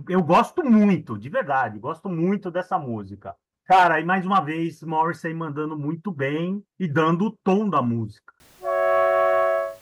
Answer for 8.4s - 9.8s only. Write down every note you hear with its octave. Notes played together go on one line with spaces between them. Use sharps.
F#4 C#5 E5